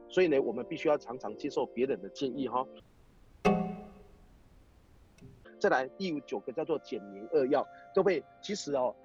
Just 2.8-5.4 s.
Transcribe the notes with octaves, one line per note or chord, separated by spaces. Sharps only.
F3 G3 G#3 F#4 G#4 D5